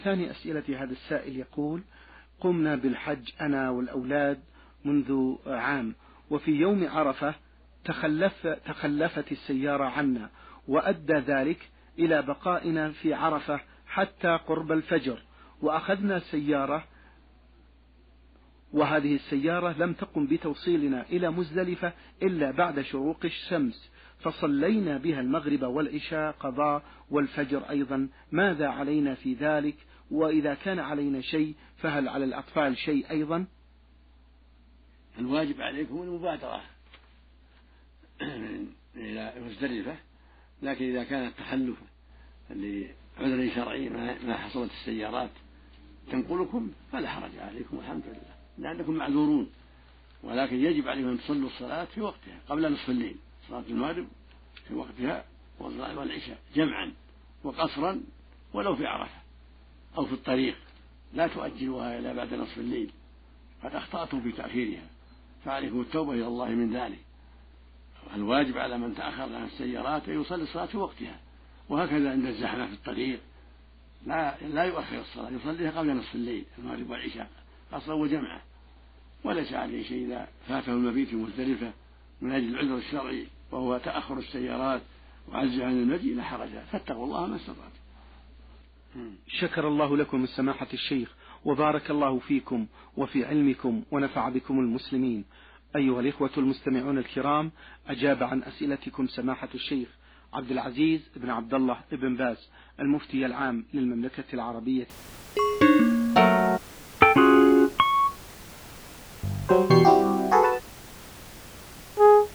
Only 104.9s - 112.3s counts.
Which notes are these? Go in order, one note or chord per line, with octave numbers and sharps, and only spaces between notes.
G#4 C#6
D4 D#4 C5 C#5
A#3
F#3 A3 A#4
A4 G5
C#4 F4 F#4 G#4
C#6
G1
F#3 G3 C5
E2 B2 G3 C#6 G6 C7
G3 C4 E4 F#4 G4
F#4 G#4 A4 B4
F#4 B4 A5
G#4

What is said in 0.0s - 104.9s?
ثاني أسئلة هذا السائل يقول قمنا بالحج أنا والأولاد منذ عام وفي يوم عرفة تخلف تخلفت السيارة عنا وأدى ذلك إلى بقائنا في عرفة حتى قرب الفجر وأخذنا سيارة وهذه السيارة لم تقم بتوصيلنا إلى مزدلفة إلا بعد شروق الشمس. فصلينا بها المغرب والعشاء قضاء والفجر أيضا. ماذا علينا في ذلك؟ وإذا كان علينا شيء فهل على الأطفال شيء أيضا؟ الواجب عليكم المبادرة إلى مزدلفة لكن إذا كان التخلف لعذر شرعي ما حصلت السيارات تنقلكم فلا حرج عليكم والحمد لله. لأنكم معذورون ولكن يجب عليكم أن تصلوا الصلاة في وقتها قبل نصف الليل. صلاة المغرب في وقتها والعشاء جمعا وقصرا ولو في عرفة أو في الطريق. لا تؤجلوها إلى بعد نصف الليل. قد أخطأتم في تأخيرها. فعليكم التوبة إلى الله من ذلك. الواجب على من تأخر عن السيارات أن يصلي الصلاة في وقتها. وهكذا عند الزحمة في الطريق. لا لا يؤخر الصلاة. يصليها قبل نصف الليل المغرب والعشاء قصرا وجمعة وليس عليه شيء إذا فاته المبيت في مزدلفة من أجل العذر الشرعي. وهو تأخر السيارات وعجز عن المجيء لا حرج فاتقوا الله ما استطعتم. شكر الله لكم سماحة الشيخ وبارك الله فيكم وفي علمكم ونفع بكم المسلمين. أيها الإخوة المستمعون الكرام أجاب عن أسئلتكم سماحة الشيخ عبد العزيز بن عبد الله بن باز المفتي العام للمملكة العربية